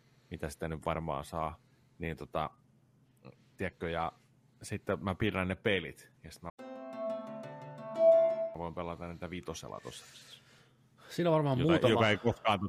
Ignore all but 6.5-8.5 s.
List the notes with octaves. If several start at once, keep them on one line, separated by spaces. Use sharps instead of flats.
A2 C4 C5
A3
A3
A3
D3
D3
D3
A3
A3 E4 E5
D3 F4 F5
D3 E4 E5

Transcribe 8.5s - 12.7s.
mä voin pelata niitä vitosella tuossa Siinä on varmaan joka, muutama... Joka ei koskaan